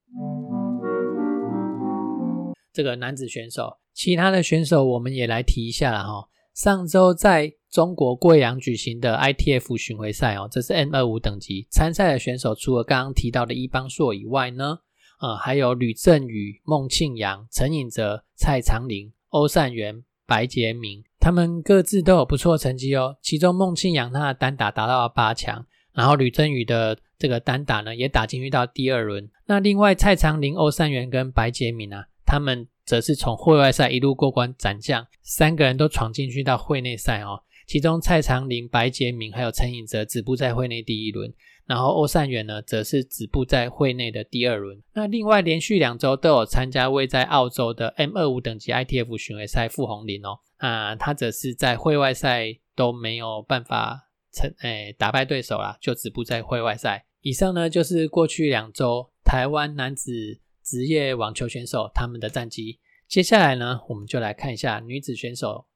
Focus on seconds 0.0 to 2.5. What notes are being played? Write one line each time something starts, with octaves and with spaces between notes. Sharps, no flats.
D3 G3 B3
A#2 G3 B3
F#3 B3 D#4 F#4 A#4
A#3 D4 G4
A#2 G3 C4 D#4
G#3 C4 D#4 F#4
F3 A#3 C#4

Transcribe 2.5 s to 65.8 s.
这个男子选手，其他的选手我们也来提一下了哈。上周在中国贵阳举行的 ITF 巡回赛哦，这是 N 二五等级参赛的选手，除了刚刚提到的伊邦硕以外呢，呃，还有吕振宇、孟庆阳、陈颖哲、蔡长林、欧善元、白杰明，他们各自都有不错成绩哦。其中孟庆阳他的单打达到了八强，然后吕振宇的这个单打呢也打进去到第二轮。那另外蔡长林、欧善元跟白杰明啊，他们。则是从会外赛一路过关斩将，三个人都闯进去到会内赛哦。其中蔡长林、白杰明还有陈颖哲止步在会内第一轮，然后欧善元呢，则是止步在会内的第二轮。那另外连续两周都有参加位在澳洲的 M 二五等级 ITF 巡回赛傅红林哦，啊，他则是在会外赛都没有办法成诶打败对手啦，就止步在会外赛。以上呢就是过去两周台湾男子。职业网球选手他们的战绩，接下来呢，我们就来看一下女子选手。